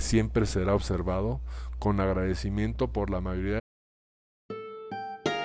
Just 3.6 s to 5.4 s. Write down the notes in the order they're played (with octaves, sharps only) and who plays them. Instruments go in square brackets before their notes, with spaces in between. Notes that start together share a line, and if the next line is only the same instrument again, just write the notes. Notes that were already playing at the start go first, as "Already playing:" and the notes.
[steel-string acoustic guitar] A4
G5
[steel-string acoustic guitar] G#4 F5 [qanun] A#4